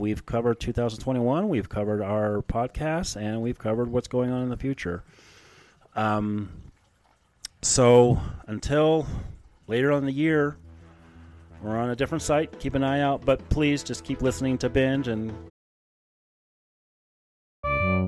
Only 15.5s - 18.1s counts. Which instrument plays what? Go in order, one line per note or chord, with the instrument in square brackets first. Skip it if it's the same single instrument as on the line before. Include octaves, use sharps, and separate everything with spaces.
[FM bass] C#2 [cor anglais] D5
[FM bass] F#2